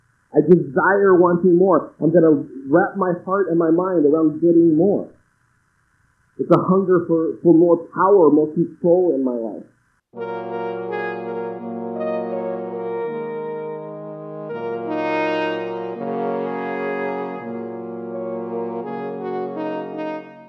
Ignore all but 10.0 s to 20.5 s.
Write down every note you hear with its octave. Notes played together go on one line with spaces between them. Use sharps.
A#2 F#3 A#3 A#4
A#4
G#4
A#4
A#2 F#3 A#3
D#5
C#5
A#4
D#3 G#3
A#2 F#3 A#3 A#4
D#4
C#3 F#3 A#3
G#4
A#2 F#3 A#3
C#5
A#4
C#3 F#3 A#3 G#4
F#4
D#4
D#4